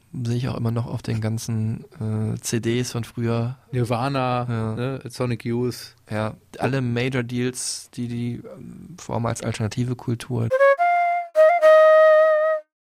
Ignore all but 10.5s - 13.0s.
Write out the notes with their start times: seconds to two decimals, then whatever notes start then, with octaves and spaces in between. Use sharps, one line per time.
10.51 C5
10.58 C#5
10.78 F5
11.36 D#5
11.49 F5
11.61 D#5